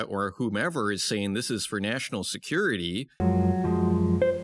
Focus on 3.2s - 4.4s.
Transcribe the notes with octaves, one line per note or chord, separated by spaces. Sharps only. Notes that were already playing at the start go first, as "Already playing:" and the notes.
Already playing: F#2 F3 F#3 G#3 F#4
F#2 F3 G#3
C5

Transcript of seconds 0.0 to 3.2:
or whomever is saying this is for national security,